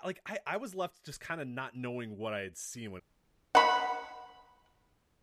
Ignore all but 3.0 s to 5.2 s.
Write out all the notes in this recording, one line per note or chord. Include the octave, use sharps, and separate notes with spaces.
F#5 B5